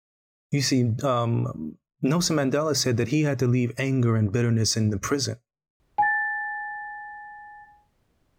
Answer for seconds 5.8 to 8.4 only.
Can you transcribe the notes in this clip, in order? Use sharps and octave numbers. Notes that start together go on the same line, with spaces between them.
G#5 A6